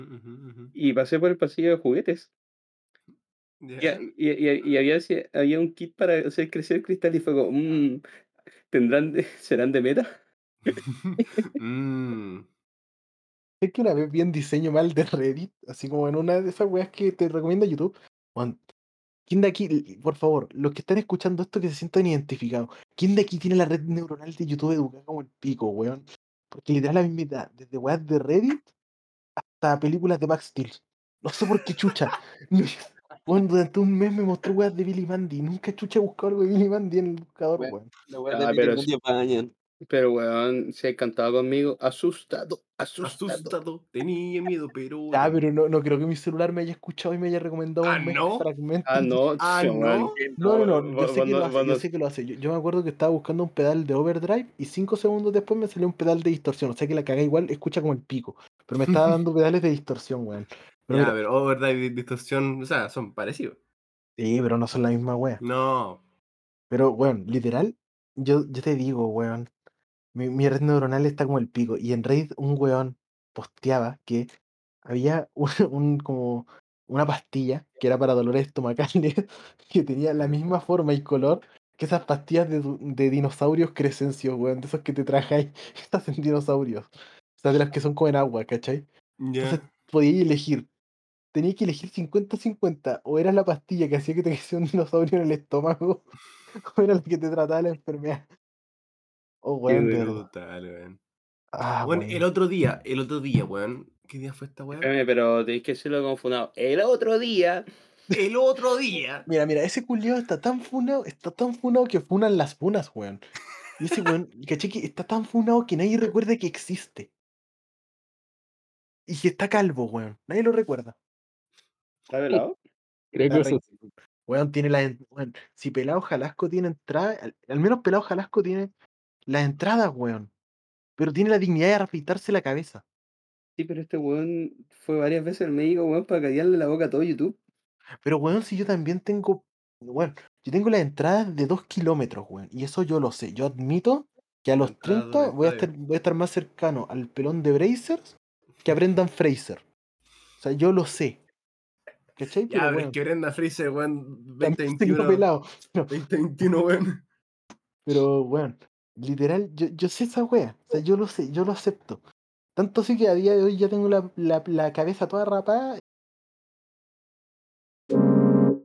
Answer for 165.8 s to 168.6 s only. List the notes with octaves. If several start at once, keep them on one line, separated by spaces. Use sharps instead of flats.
C#3 G3 G#3 A#3 C4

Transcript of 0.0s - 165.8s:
y pasé por el pasillo de juguetes Ya. y, y- y- y había, había un kit para hacer crecer cristal y fue como, "Mm, ¿tendrán de- ¿serán de meta? Mm. Es que una vez vi un diseño mal de Reddit, así como en una de esas weas que te recomienda YouTube. Juan, ¿quién de aquí, por favor, los que están escuchando esto que se sientan identificados, ¿quién de aquí tiene la red neuronal de YouTube educada como el pico, weón? Porque literal la misma edad, desde weas de Reddit hasta películas de Max Steel. No sé por qué chucha. Weón, durante un mes me mostró weas de Billy Mandy. Nunca chucha he buscado algo de Billy Mandy en el buscador, Weón. weón. La weá Ah, pero. Pero, weón, se ha cantado conmigo. Asustado, asustado. Asustado, tenía miedo, pero. Ah, pero no, no creo que mi celular me haya escuchado y me haya recomendado Ah, un mes ¿no? fragmento. Ah, no, Ah, ¿no? No, no, no, yo sé que lo hace, yo sé que lo hace. Yo, yo me acuerdo que estaba buscando un pedal de overdrive y cinco segundos después me salió un pedal de distorsión. O sea que la caga igual, escucha como el pico. Pero me estaba dando pedales de distorsión, weón. Pero Ya, mira, pero overdrive y distorsión, o sea, son parecidos. sí, pero no son la misma wea. No. Pero, weón, literal, yo, yo te digo, weón, mi, mi red neuronal está como el pico. Y en Reddit un weón posteaba que había un, un- como una pastilla que era para dolores estomacales que tenía la misma forma y color que esas pastillas de, de dinosaurios crescencios, weón, de esos que te trajáis, estas en dinosaurios. O sea, de las que son como en agua, ¿cachai? Ya. Entonces podías elegir. Tenías que elegir 50-50. O era la pastilla que hacía que te creciera un dinosaurio en el estómago. O era la que te trataba la enfermedad. Oh, weón, de verdad. Ah, Bueno, weón. el otro día, el otro día, weón. ¿Qué día fue esta weón? Pero tenéis que decirlo como funado. El otro día. El otro día. Mira, mira, ese culiao está tan funado, está tan funado que funan las funas, weón. Y ese weón, caché que está tan funado que nadie recuerda que existe. Y que está calvo, weón. Nadie lo recuerda. ¿Está velado? Creo que eso re- Weón, tiene la. weón, si Pelado Jalasco tiene entrada, al, al menos Pelado Jalasco tiene las entradas, weón. Pero tiene la dignidad de afeitarse la cabeza. Sí, pero este weón fue varias veces al médico, weón, para callarle la boca a todo YouTube. Pero, weón, si yo también tengo. Weón, yo tengo las entradas de dos kilómetros, weón. Y eso yo lo sé. Yo admito que a los Entradas de 30 un voy a, estar, voy a estar más cercano al pelón de Brazers que a Brendan Fraser. O sea, yo lo sé. ¿Cachai? Ya, Pero, es que Brenda Freezer, weón, también se quedó 2021. pelado. 2021, weón. Pero, weón, literal, yo, yo sé esa wea. O sea, yo lo sé, yo lo acepto. Tanto así que a día de hoy ya tengo la, la- la cabeza toda rapada